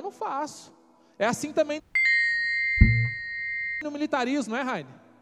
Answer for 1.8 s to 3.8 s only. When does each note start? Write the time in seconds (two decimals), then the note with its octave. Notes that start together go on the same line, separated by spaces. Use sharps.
1.95 C7
2.05 A#6
2.81 A#2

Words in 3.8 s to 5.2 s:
no militarismo, não é, Raine?